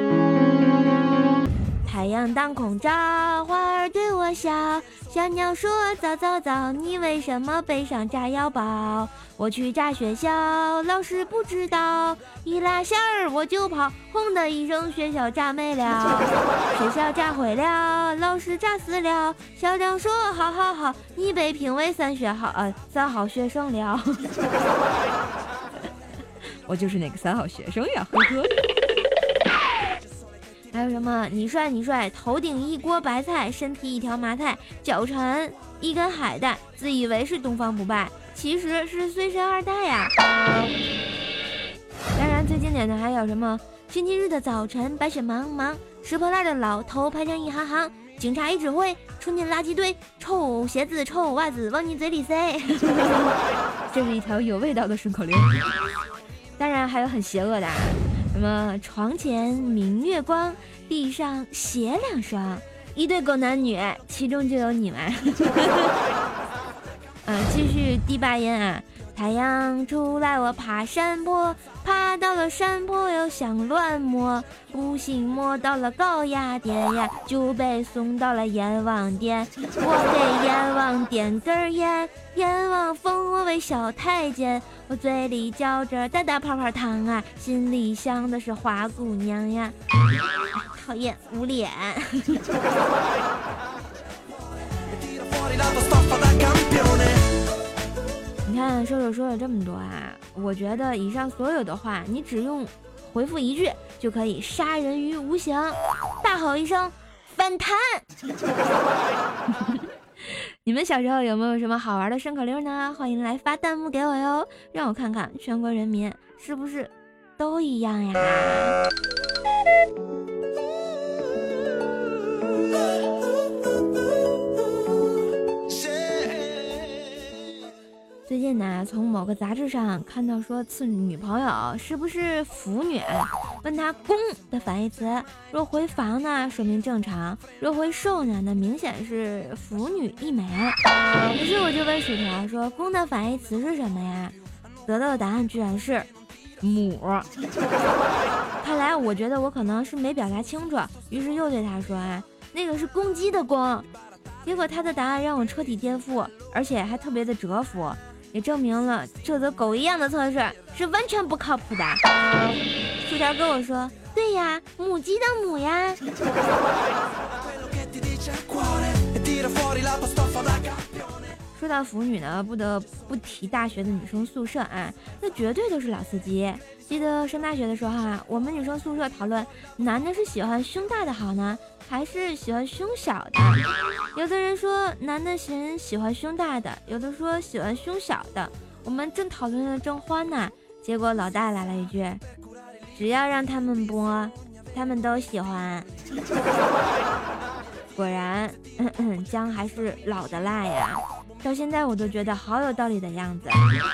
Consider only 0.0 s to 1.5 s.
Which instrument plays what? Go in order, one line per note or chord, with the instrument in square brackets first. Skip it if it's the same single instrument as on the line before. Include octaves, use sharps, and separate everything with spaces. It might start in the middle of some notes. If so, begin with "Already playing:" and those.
Already playing: [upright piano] G#3 [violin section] C#4
[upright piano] E3
C4
C4
C4
C4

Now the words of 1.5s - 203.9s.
太阳当空照，花儿对我笑，小鸟说早早早，你为什么背上炸药包？我去炸学校，老师不知道，一拉线儿我就跑，轰的一声，学校炸没了，学校炸毁了，老师炸死了，校长说好好好，你被评为三学好呃三好学生了。我就是那个三好学生呀，呵呵。还有什么？你帅你帅，头顶一锅白菜，身体一条麻菜，脚缠一根海带，自以为是东方不败，其实是随身二代呀。当然，最经典的还有什么？星期日的早晨，白雪茫茫，拾破烂的老头排成一行行，警察一指挥，冲进垃圾堆，臭鞋子、臭袜子往你嘴里塞。这是一条有味道的顺口溜。当然还有很邪恶的。什么床前明月光，地上鞋两双，一对狗男女，其中就有你们。嗯， 继续第八音啊。太阳出来，我爬山坡，爬到了山坡又想乱摸，不幸摸到了高压电呀，就被送到了阎王殿。我给阎王点根烟，阎王封我为小太监，我嘴里嚼着大大泡泡糖啊，心里想的是花姑娘呀。讨厌，捂脸。你看，说说说了这么多啊，我觉得以上所有的话，你只用回复一句就可以杀人于无形，大吼一声反弹。你们小时候有没有什么好玩的顺口溜呢？欢迎来发弹幕给我哟，让我看看全国人民是不是都一样呀。近呢，从某个杂志上看到说赐女朋友是不是腐女，问他公的反义词，若回房呢，说明正常；若回受呢，那明显是腐女一枚。于是我就问薯条说，公的反义词是什么呀？得到的答案居然是母。看来我觉得我可能是没表达清楚，于是又对他说啊，那个是公鸡的公。结果他的答案让我彻底颠覆，而且还特别的折服。也证明了这则狗一样的测试是完全不靠谱的。薯条跟我说：“对呀，母鸡的母呀。”说到腐女呢，不得不提大学的女生宿舍啊，那绝对都是老司机。记得上大学的时候啊，我们女生宿舍讨论，男的是喜欢胸大的好呢？还是喜欢胸小的，有的人说男的喜喜欢胸大的，有的说喜欢胸小的。我们正讨论的正欢呢，结果老大来了一句：“只要让他们播，他们都喜欢。”果然，姜还是老的辣呀！到现在我都觉得好有道理的样子。